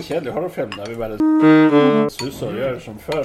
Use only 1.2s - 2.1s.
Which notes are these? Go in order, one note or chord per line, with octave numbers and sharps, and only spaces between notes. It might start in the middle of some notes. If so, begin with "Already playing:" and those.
Already playing: D#4
D#3
D3 D4
C4
A3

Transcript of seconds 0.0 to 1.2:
kjedelig horrorfilm der vi bare